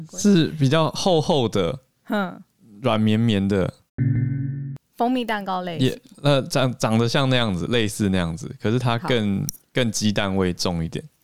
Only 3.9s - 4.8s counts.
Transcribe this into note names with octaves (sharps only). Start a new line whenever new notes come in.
A#2 C#3
A#2 C#3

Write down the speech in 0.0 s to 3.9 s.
是比较厚厚的，软绵绵的